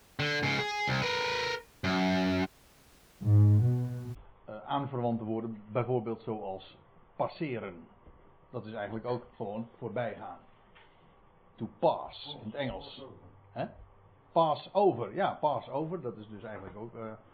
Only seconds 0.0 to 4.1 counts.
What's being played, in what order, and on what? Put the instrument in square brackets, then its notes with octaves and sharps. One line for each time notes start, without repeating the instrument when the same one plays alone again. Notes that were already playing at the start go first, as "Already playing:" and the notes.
[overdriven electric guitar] D3
G#2 C#3
G#4
C2
A#4 B4
F#2
[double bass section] G#2
B2